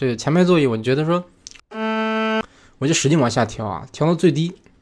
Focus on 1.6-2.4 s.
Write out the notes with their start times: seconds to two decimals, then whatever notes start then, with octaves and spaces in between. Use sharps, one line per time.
1.74 A3